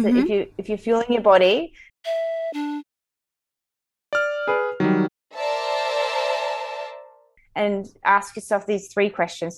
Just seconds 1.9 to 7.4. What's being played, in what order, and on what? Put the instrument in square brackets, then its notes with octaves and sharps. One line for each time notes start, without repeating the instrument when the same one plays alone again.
[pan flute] E5
D4
[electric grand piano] D5 F6
[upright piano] G#4 B4
[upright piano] D#3 [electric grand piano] F#3 G3
[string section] A#4 C5 D5 E5 A5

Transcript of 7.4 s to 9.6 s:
and ask yourself these three questions.